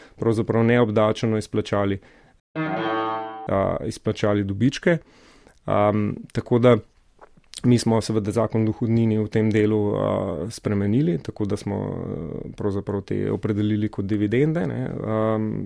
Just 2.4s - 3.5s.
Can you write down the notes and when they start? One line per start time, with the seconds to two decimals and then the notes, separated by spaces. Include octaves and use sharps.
2.56 D#3
2.66 F#2
2.76 A2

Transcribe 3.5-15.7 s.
izplačali dobičke. Um, tako da Mi smo seveda zakon dohodnini v tem delu uh, spremenili, tako da smo uh, pravzaprav te opredelili kot dividende, ne, um,